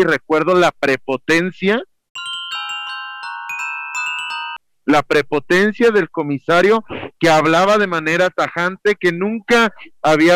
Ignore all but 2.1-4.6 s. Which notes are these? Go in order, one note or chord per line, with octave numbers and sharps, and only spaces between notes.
C6 F6 F7
G7
F#7
G#5 B5 E6 G6 F7
F7
C6 E6 G6
A#5 C#6 F#6
D#7
B5 E6 G6 E7
B5 D#6 F#6 E7
F7
F#7
A#5 D#6 G6 F#7